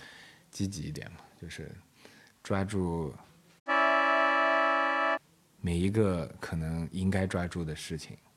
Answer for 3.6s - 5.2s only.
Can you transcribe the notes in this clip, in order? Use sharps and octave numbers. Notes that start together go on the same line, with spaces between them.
C#4 E4 D5 E5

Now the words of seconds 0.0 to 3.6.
积极一点嘛？就是抓住